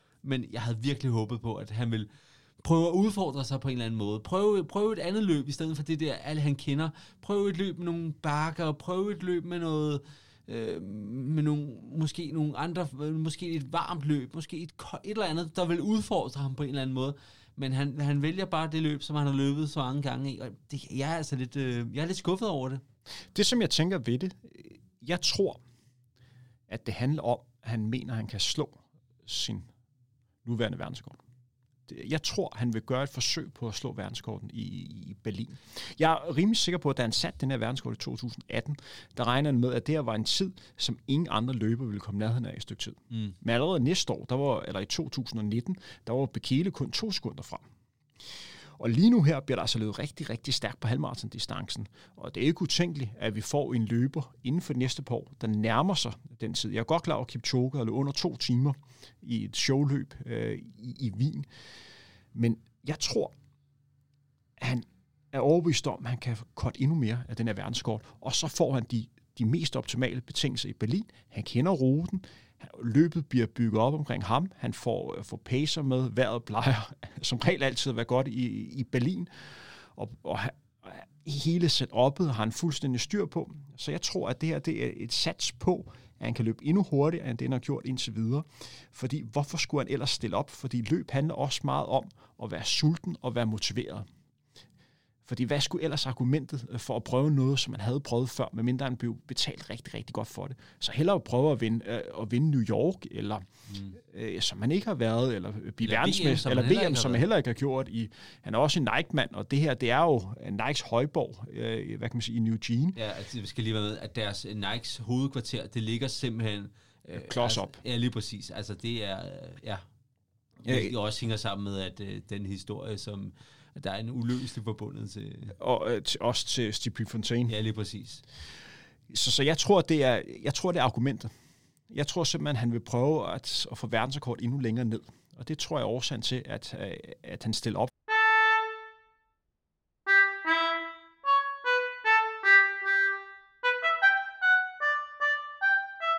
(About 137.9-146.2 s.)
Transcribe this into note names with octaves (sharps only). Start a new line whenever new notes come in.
A4
G4
E4
C#5
B4
A4
G4
G4
B4
E5
G5
F#5
D5
D5
G5
E5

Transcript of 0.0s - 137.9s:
Men jeg havde virkelig håbet på, at han ville prøve at udfordre sig på en eller anden måde. Prøve, prøve et andet løb, i stedet for det der, alle han kender. Prøve et løb med nogle bakker, prøve et løb med noget, øh, med nogle, måske nogle andre, måske et varmt løb, måske et, et eller andet, der vil udfordre ham på en eller anden måde. Men han, han vælger bare det løb, som han har løbet så mange gange i, og det, jeg er altså lidt, øh, jeg er lidt skuffet over det. Det, som jeg tænker ved det, jeg tror, at det handler om, at han mener, at han kan slå sin nuværende verdensrekord jeg tror, han vil gøre et forsøg på at slå verdenskorten i, i Berlin. Jeg er rimelig sikker på, at da han satte den her verdenskort i 2018, der regner han med, at det her var en tid, som ingen andre løber ville komme nærheden af i et stykke tid. Mm. Men allerede næste år, der var, eller i 2019, der var Bekele kun to sekunder frem. Og lige nu her bliver der altså løbet rigtig, rigtig stærkt på halvmarathon-distancen. Og det er ikke utænkeligt, at vi får en løber inden for næste par år, der nærmer sig den tid. Jeg er godt klar over, at Kipchoge er under to timer i et showløb øh, i, i Wien. Men jeg tror, at han er overbevist om, at han kan korte endnu mere af den her verdenskort, og så får han de, de mest optimale betingelser i Berlin. Han kender ruten, løbet bliver bygget op omkring ham, han får, øh, får pacer med, vejret plejer som regel altid at være godt i, i Berlin, og, og øh, hele setup'et har han fuldstændig styr på. Så jeg tror, at det her det er et sats på, at han kan løbe endnu hurtigere, end det han har gjort indtil videre. Fordi hvorfor skulle han ellers stille op? Fordi løb handler også meget om at være sulten og være motiveret. Fordi hvad skulle ellers argumentet øh, for at prøve noget, som man havde prøvet før, medmindre han blev betalt rigtig, rigtig godt for det? Så hellere at prøve at vinde, øh, at vinde New York, eller mm. øh, som man ikke har været, eller blive verdensmester, eller VM, som, man heller ikke har gjort. I, han er også en Nike-mand, og det her, det er jo Nikes højborg, øh, hvad kan man sige, i New Jean. Ja, altså, vi skal lige være med, at deres Nikes hovedkvarter, det ligger simpelthen... Øh, Klods altså, op. Ja, lige præcis. Altså, det er... Øh, ja, det også hænger sammen med, at øh, den historie, som der er en uløselig forbundet til... Og øh, til, også til Steve Fontaine. Ja, lige præcis. Så, så jeg, tror, det er, jeg tror, det er argumentet. Jeg tror simpelthen, han vil prøve at, at få verdensrekord endnu længere ned. Og det tror jeg er årsagen til, at, øh, at han stiller op.